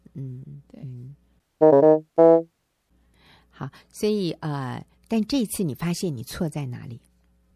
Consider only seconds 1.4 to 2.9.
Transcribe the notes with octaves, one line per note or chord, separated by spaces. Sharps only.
D#3
C#3
D#3
E3